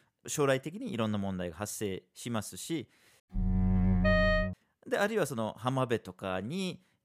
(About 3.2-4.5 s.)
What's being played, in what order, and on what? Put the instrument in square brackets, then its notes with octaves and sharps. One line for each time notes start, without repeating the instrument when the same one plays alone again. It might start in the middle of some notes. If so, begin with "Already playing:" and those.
[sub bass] D#1 [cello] F#2
[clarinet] D#5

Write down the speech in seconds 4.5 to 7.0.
であるいはその浜辺とかに